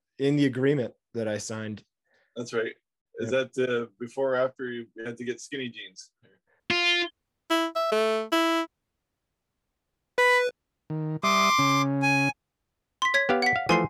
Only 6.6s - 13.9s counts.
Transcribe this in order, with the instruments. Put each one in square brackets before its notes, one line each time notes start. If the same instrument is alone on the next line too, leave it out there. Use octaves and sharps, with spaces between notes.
[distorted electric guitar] F4
[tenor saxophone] E4
E5
A3
E4
[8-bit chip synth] B4 [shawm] B5
[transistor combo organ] D#3
[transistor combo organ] G3 E5 D#6 [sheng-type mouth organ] C6 D6
[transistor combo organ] C#3 C#4
[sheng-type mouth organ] G#5
[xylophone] C6 B6
C#5 G#6 B6
[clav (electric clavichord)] B3 G4 F5
[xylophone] F#5 B6
[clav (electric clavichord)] F5
[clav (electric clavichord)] E3 F3 A3 [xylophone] G#5 C6 C7